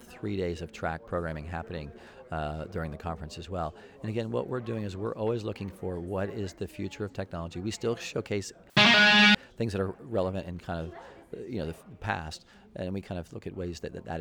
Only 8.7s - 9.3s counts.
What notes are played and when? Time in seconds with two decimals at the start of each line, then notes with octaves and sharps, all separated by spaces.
8.78 G#3
8.86 A#3
8.94 G#3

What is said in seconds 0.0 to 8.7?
three days of track programming happening uh, during the conference as well. And again, what we're doing is we're always looking for what is the future of technology. We still showcase